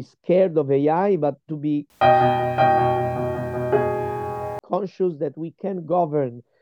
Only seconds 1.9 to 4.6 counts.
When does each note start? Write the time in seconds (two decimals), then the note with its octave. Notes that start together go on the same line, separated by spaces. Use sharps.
2.01 B2 D#5 G5
2.21 B2
2.39 B2
2.58 B2 D#5 G5
2.77 B2
2.96 B2
3.16 B2
3.35 B2
3.53 B2
3.72 B2 G#4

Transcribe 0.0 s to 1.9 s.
scared of AI, but to be